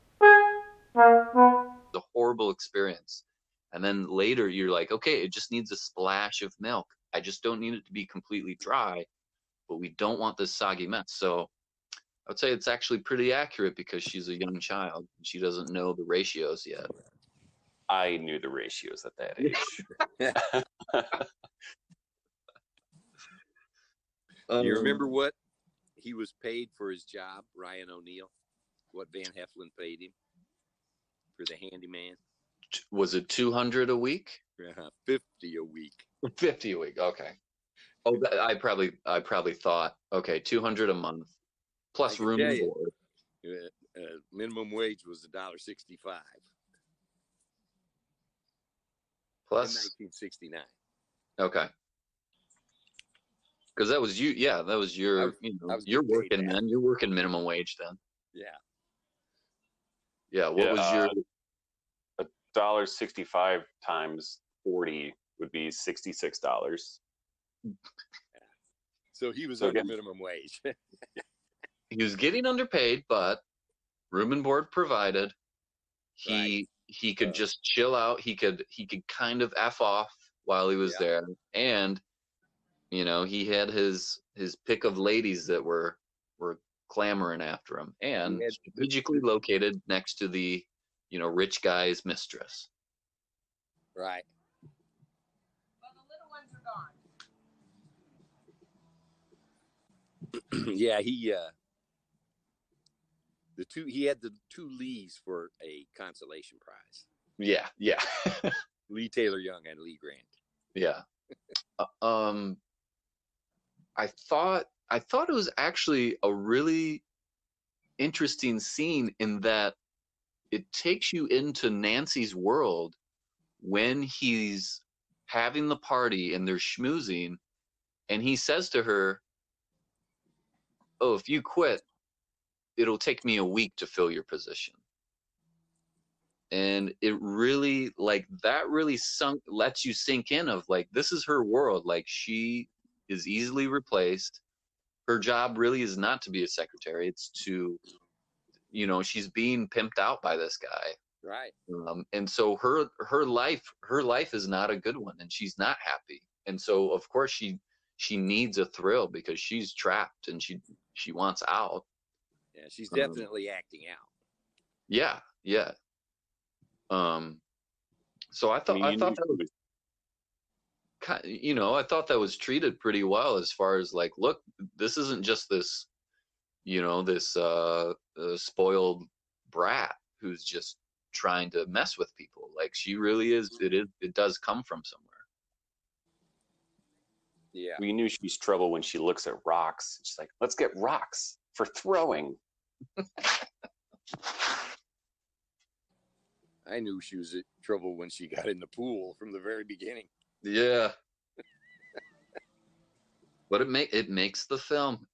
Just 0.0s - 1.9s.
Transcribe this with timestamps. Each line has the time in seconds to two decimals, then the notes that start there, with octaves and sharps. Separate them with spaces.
0.22 G#4
0.97 A#3
1.36 B3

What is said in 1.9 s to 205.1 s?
a horrible experience. And then later you're like, okay, it just needs a splash of milk. I just don't need it to be completely dry, but we don't want this soggy mess. So I would say it's actually pretty accurate because she's a young child. She doesn't know the ratios yet. I knew the ratios at that age. you Um, remember what he was paid for his job, Ryan O'Neal? What Van Heflin paid him for the handyman? Was it 200 a week? Uh, Fifty a week. 50 a week. Okay. Oh, I probably I probably thought okay, 200 a month plus room and board. Uh, uh, minimum wage was a dollar sixty-five in Plus nineteen sixty-nine. okay. Because that was you, yeah. That was your, was- you know, you're working then. You're working minimum wage then. Yeah, Yeah. What Yeah, was your? uh, Dollar sixty-five times forty would be sixty-six dollars. so he was So under again- minimum wage. he was getting underpaid, but room and board provided. He Right. he could Uh, just chill out. He could he could kind of f off while he was Yeah. there, and you know he had his his pick of ladies that were were clamoring after him, and He had- strategically located next to the you know rich guy's mistress. right. Well, the little ones are gone. yeah, he uh the two he had the two Lees for a consolation prize. Yeah, yeah. Leigh Taylor Young and Lee Grant. Yeah. Uh, um I thought I thought it was actually a really interesting scene in that it takes you into Nancy's world when he's having the party and they're schmoozing and he says to her, "Oh, if you quit, it'll take me a week to fill your position." and it really like that really sunk lets you sink in of like this is her world. Like she is easily replaced. Her job really is not to be a secretary. It's to you know she's being pimped out by this guy. Right. um, and so her her life her life is not a good one and she's not happy. And so of course she she needs a thrill because she's trapped and she she wants out Yeah, she's Um, definitely acting out. yeah yeah um so i thought i, you thought that was she was- ki- you know, I thought that was treated pretty well as far as like, look, this isn't just this, you know, this uh, uh spoiled brat who's just trying to mess with people. Like she really is. It is. It does come from somewhere. Yeah. we knew she's trouble when she looks at rocks. She's like, "Let's get rocks for throwing." I knew she was in trouble when she got in the pool from the very beginning. Yeah. but it make it makes the film